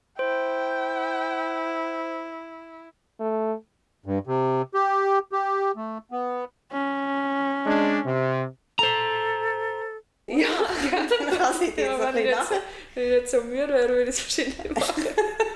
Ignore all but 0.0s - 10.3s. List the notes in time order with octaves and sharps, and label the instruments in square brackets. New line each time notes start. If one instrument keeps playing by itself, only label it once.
[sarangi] E4 [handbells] C5 [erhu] G5
[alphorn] A3
[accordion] G2
C3
G4
G4
A3
B3
[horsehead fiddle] C#4
[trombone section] G#3 D4
C3
[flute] A4 [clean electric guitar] C5 A#5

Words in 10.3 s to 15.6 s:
Ja, ja, so ein wenn, ich nachher. wenn ich nicht so müde wäre, würde ich es wahrscheinlich machen.